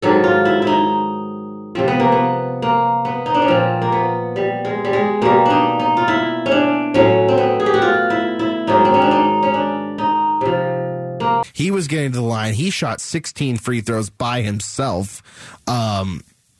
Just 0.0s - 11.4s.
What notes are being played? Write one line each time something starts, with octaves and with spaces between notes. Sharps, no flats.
G#2 D#3 F#3 A4
F4
E4
E4
D#4
C3 F3 C4
B3
A#3
B3
A#3
B3
D#4
D4
C#4
A#2 F3 C4
A#3
B3
G3
G#3
G3
G#3
B2 G3 A#3
D4 D#4
D#4
F4
E4
C#4
D4
A2 F#3 C#4
C4
B3
G#4
G4
F#4
F4
E4
E4
G#2 D#3 F#3 D#4
C4
C#4
D4
D#4
C#4
D4
D#4
C3 F3
A#3